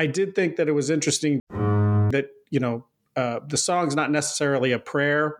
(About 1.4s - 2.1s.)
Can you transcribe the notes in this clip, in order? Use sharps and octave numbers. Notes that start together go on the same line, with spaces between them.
G#2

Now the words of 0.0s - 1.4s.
I did think that it was interesting